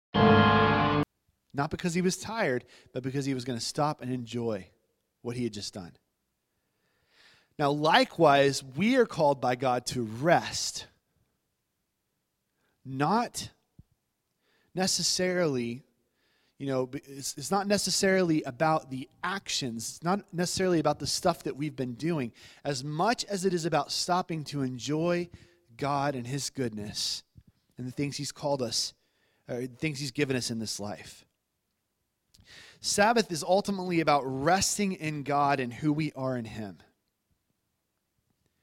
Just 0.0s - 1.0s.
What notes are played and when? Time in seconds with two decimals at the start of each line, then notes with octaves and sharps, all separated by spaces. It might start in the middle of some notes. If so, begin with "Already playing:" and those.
0.15 G#1 D2 D3 A4 F5 G#5 C6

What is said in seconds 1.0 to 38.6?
not because he was tired, but because he was going to stop and enjoy what he had just done. Now, likewise, we are called by God to rest, not necessarily, you know, it's, it's not necessarily about the actions, it's not necessarily about the stuff that we've been doing, as much as it is about stopping to enjoy God and His goodness and the things He's called us, or the things He's given us in this life. Sabbath is ultimately about resting in God and who we are in Him.